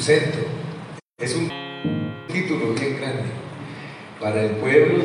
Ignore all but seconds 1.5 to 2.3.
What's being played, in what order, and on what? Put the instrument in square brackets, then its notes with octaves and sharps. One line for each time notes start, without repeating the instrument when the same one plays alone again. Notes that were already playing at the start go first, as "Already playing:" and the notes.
Already playing: [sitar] C#3 F3
[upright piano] A#1 G#2 D#3 A#3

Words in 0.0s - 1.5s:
centro. Es un